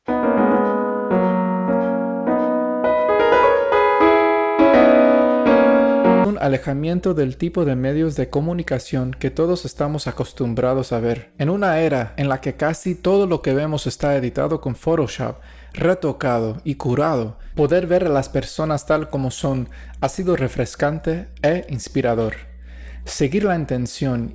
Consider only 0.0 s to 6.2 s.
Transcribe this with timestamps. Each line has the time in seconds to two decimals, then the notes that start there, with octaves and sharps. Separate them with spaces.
0.08 B3 D#4
0.23 A#3 C#4
0.37 G#3 B3
0.52 G#3 B3
1.11 F#3 A#3
1.68 A#3 C#4
2.27 B3 D#4
2.84 B4 D#5
3.08 G#4
3.20 A#4
3.32 B4
3.43 A#4 C#5
3.72 G#4 B4
4.00 E4 G#4
4.59 C#4 E4
4.73 B3 D#4
5.46 A#3 C#4
6.04 F#3 A#3